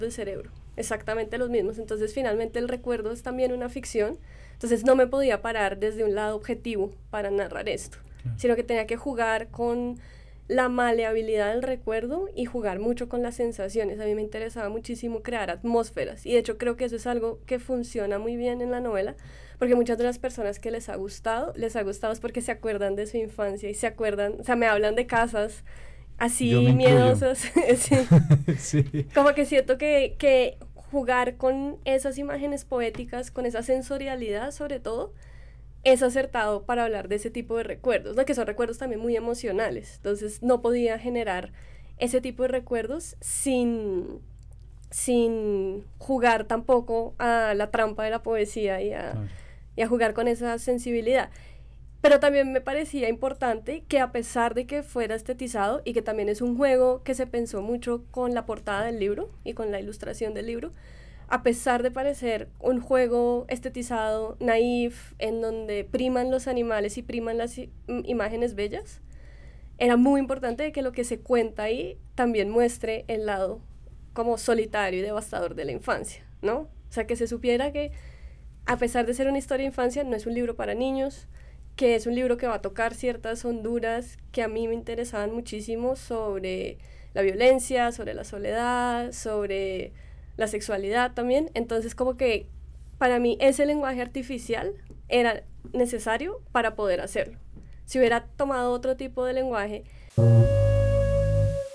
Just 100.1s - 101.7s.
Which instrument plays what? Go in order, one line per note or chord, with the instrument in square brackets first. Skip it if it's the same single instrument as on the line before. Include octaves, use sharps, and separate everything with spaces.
[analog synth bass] A#2 [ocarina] C#5
[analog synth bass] G#1